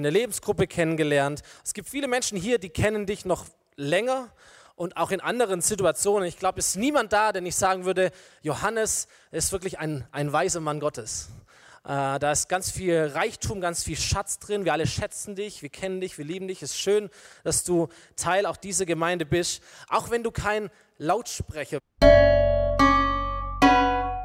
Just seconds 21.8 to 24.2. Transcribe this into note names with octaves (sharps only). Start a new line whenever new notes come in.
F#1 C#4 D5 E5
C#4 D6
C#4 B4 F#5 D#7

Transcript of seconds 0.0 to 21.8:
der Lebensgruppe kennengelernt. Es gibt viele Menschen hier, die kennen dich noch länger und auch in anderen Situationen. Ich glaube, es ist niemand da, der nicht sagen würde, Johannes ist wirklich ein, ein weiser Mann Gottes. Äh, da ist ganz viel Reichtum, ganz viel Schatz drin. Wir alle schätzen dich, wir kennen dich, wir lieben dich. Es ist schön, dass du Teil auch dieser Gemeinde bist. Auch wenn du kein Lautsprecher